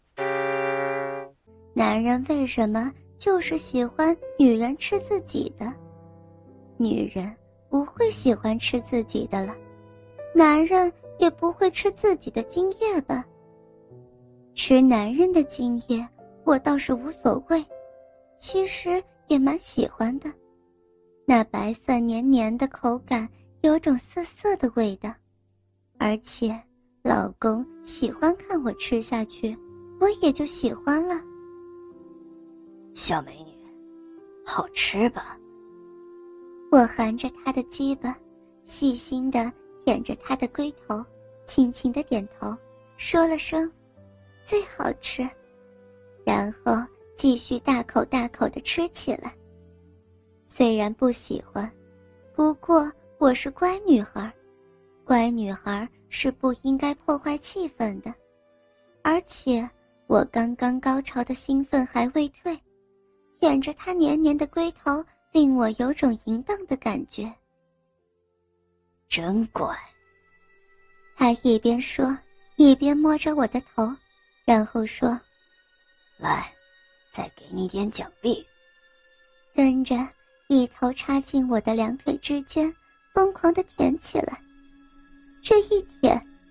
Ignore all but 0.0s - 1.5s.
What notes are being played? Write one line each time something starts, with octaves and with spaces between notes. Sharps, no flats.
C#3 G4